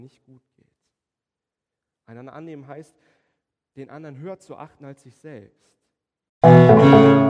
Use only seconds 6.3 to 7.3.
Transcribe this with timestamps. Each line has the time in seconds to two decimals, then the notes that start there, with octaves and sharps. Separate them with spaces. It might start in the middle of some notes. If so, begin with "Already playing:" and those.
6.44 B2 E3
6.69 A2
6.80 C#3
6.93 A2